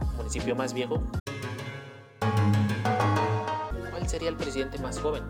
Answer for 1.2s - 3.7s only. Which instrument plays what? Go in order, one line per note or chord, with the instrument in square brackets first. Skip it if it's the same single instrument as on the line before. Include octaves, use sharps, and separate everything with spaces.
[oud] C#3
B2
C#3
[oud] A2 [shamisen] C#4
[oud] G#2
C#3
B2
[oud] A2 [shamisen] B3
[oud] G#2 [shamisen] C#4
[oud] A2 [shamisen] D#4
[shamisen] D#4